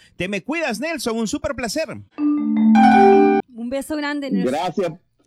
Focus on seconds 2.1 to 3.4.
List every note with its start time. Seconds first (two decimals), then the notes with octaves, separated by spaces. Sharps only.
2.18 D4
2.38 A3
2.57 A3
2.75 C4 G5
2.83 F#5
2.91 G4 G5
3.12 D4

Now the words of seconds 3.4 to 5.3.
Un beso grande, Nelson. Gracias.